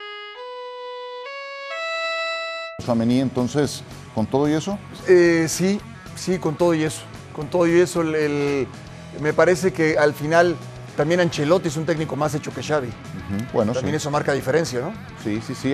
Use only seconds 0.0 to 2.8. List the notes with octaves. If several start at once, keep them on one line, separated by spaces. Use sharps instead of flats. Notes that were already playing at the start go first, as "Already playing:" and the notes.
Already playing: G#4
B4
C#5
E5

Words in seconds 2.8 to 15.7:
a Suamení, entonces, con todo y eso, Eh, sí, sí, con todo y eso. Con todo y eso, el- el- me parece que al final también Ancelotti es un técnico más hecho que Xavi. bueno, También sí. eso marca diferencia, ¿no? Sí, sí, sí.